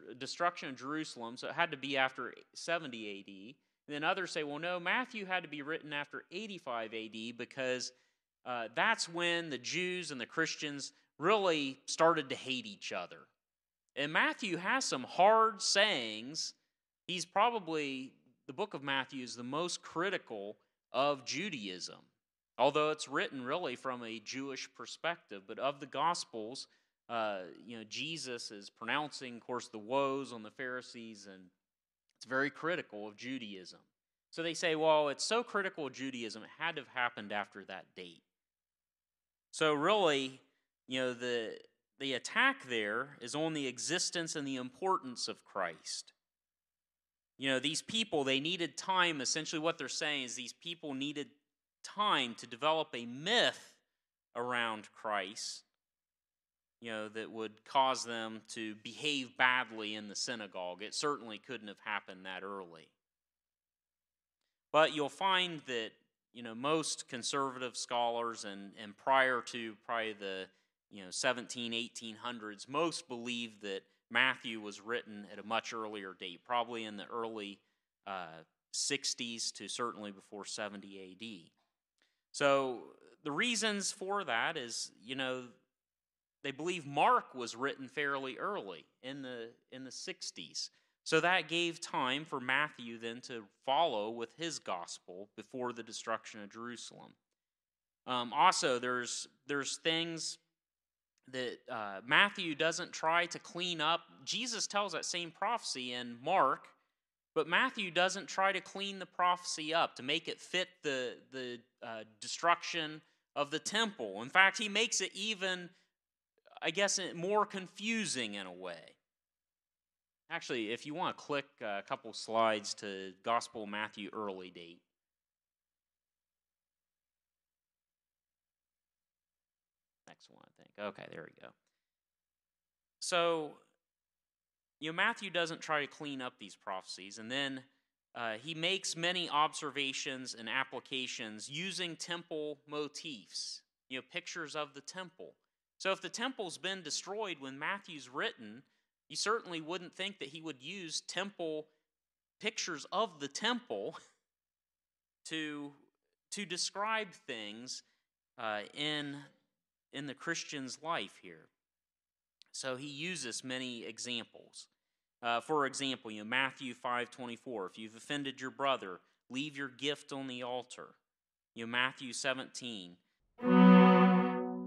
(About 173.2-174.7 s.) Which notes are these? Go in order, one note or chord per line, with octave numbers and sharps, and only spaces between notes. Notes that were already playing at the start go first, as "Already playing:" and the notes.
F#3 B3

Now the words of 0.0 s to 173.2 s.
destruction of Jerusalem, so it had to be after 70 AD. And then others say, well, no, Matthew had to be written after 85 AD because uh, that's when the Jews and the Christians really started to hate each other. And Matthew has some hard sayings. He's probably, the book of Matthew is the most critical of Judaism, although it's written really from a Jewish perspective. But of the Gospels, uh, you know, Jesus is pronouncing, of course, the woes on the Pharisees, and it's very critical of Judaism. So they say, well, it's so critical of Judaism, it had to have happened after that date. So really, you know, the the attack there is on the existence and the importance of Christ. You know, these people, they needed time. Essentially, what they're saying is these people needed time to develop a myth around Christ, you know, that would cause them to behave badly in the synagogue. It certainly couldn't have happened that early. But you'll find that, you know, most conservative scholars and, and prior to probably the you know 17 1800s most believe that matthew was written at a much earlier date probably in the early uh, 60s to certainly before 70 ad so the reasons for that is you know they believe mark was written fairly early in the in the 60s so that gave time for matthew then to follow with his gospel before the destruction of jerusalem um, also there's there's things that uh, Matthew doesn't try to clean up. Jesus tells that same prophecy in Mark, but Matthew doesn't try to clean the prophecy up to make it fit the, the uh, destruction of the temple. In fact, he makes it even, I guess, more confusing in a way. Actually, if you want to click a couple slides to Gospel Matthew early date. next one, I think. Okay, there we go. So, you know, Matthew doesn't try to clean up these prophecies, and then uh, he makes many observations and applications using temple motifs, you know, pictures of the temple. So, if the temple's been destroyed when Matthew's written, you certainly wouldn't think that he would use temple pictures of the temple to to describe things uh, in in the Christian's life here. So he uses many examples. Uh, for example, you know, Matthew 5:24, if you've offended your brother, leave your gift on the altar. You know, Matthew 17,